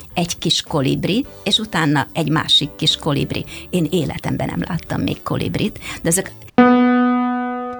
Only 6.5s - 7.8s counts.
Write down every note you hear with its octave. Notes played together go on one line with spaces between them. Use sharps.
B3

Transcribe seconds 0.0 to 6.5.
egy kis kolibri, és utána egy másik kis kolibri. Én életemben nem láttam még kolibrit, de ezek